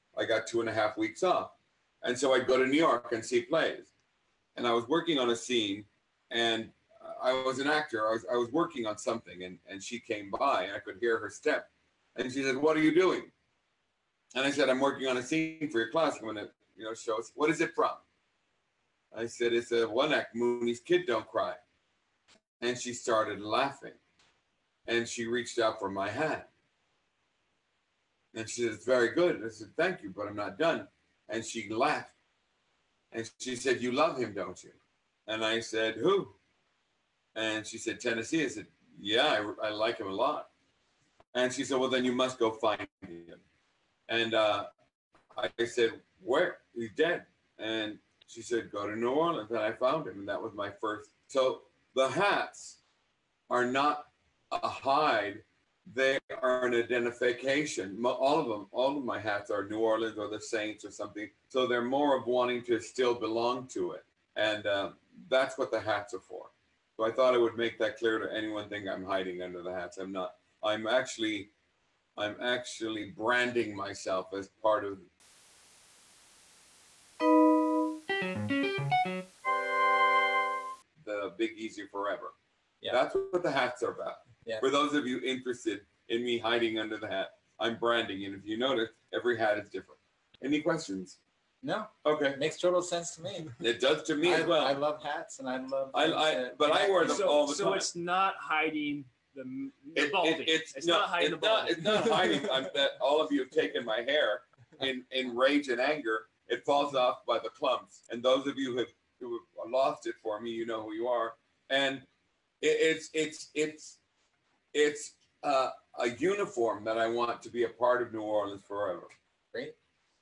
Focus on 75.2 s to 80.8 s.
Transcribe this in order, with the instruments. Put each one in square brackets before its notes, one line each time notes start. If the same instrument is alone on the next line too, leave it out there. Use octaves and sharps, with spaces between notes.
[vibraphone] D#4 B4 D#5 B5
[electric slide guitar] G4
F#3
G#2
C#4
G4
C#3
F#5
F#3
[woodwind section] C4 G4 B4 D5 G5 C6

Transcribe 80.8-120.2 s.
the Big Easy Forever. Yeah. That's what the hats are about. Yeah. For those of you interested in me hiding under the hat, I'm branding, and if you notice, every hat is different. Any questions? No, Okay, makes total sense to me. it does to me I, as well. I love hats and I love. I- I- that- but I wear them so, all the so time. it's not hiding the, the It- balding. it- it's, it's no, not hiding it's the not, balding. it's not hiding. I'm, that all of you have taken my hair in, in rage and anger. It falls off by the clumps. And those of you who have, who have lost it for me, you know who you are. And it, it's it's it's it's uh, a uniform that I want to be a part of New Orleans forever. Great.